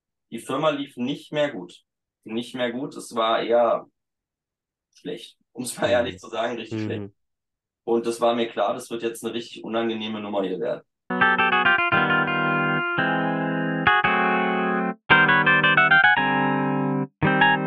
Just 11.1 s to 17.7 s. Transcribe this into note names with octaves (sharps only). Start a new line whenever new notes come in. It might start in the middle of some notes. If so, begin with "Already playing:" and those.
Already playing: F#3 B3
G4 A4
G4 A4
F#4 G#4
F4 G4
F4
D#3 G3 B3 F4
F4
F4
E3 G#3 C4
F#4 G#4
F#3 A3 C4 F#4 G#4
D#3 G3 B3 A#4 C5
B4 C#5
C5 D5
C5 D5
E5 F#5
F5 G5
F#5 G#5
D3 G3 C4 G#5 A#5
D#3 G3 C4
G#5 A#5